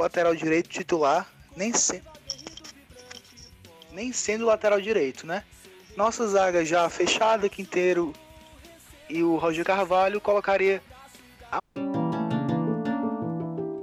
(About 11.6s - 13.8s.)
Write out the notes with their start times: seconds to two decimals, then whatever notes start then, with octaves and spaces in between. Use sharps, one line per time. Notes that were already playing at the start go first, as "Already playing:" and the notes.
11.76 G3 C#4
11.94 E3 A#3
12.12 E3 A3 C#4
12.30 C#3 A#3 D4
12.49 E3 A#3 D4
12.67 A3
12.85 A#3 C#4 D4
13.03 A3
13.22 E3
13.40 E4
13.58 G4